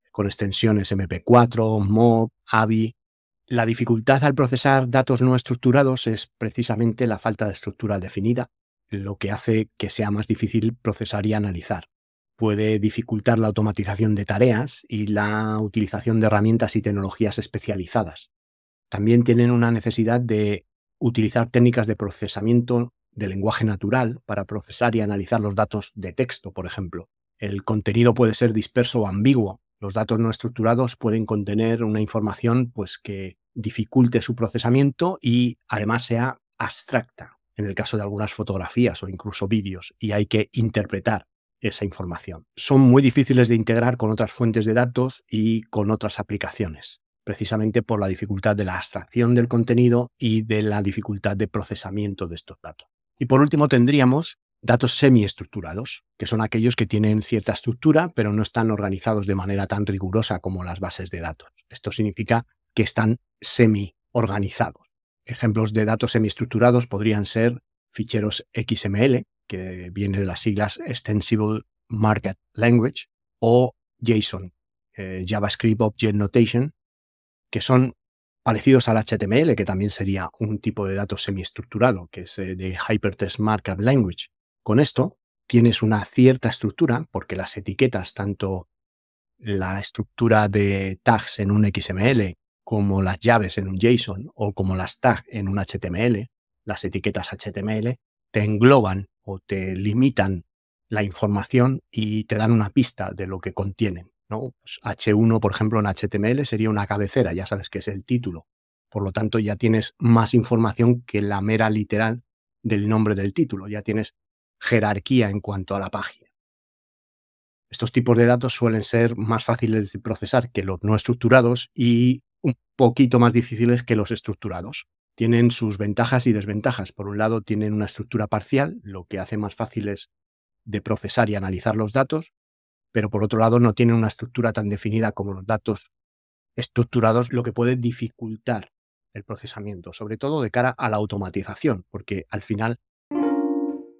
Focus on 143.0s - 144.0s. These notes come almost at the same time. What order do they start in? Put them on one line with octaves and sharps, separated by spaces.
D4 F4 C#4 A#4